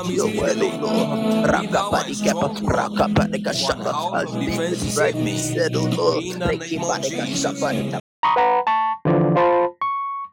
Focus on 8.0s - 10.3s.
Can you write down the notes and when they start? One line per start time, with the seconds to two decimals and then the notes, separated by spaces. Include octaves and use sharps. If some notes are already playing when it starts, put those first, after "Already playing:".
8.23 A#5 B5 C#6 D#6
8.36 B4 F#5 A#5 B5
8.67 A5 C#6
9.05 D3 E3 F3 D5
9.36 F4 C5 A5 B5
9.82 C#6